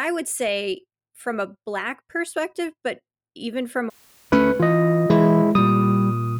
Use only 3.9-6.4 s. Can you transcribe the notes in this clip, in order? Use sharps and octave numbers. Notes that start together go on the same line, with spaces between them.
D2 A3 C#4 B4
E3 F4 D#5
E3 G#3 E4
A#2 G3 D#6